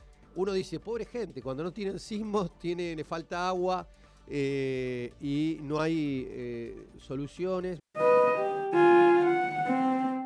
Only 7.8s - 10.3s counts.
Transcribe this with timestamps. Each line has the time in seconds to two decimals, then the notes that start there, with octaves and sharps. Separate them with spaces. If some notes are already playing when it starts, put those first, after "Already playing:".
7.97 B4 D#5
8.38 G4
8.74 F4 G#5
9.25 F#5
9.67 C4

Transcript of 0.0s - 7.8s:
uno dice, pobre gente, cuando no tienen sismos, tiene, le falta agua eh, y no hay eh, soluciones.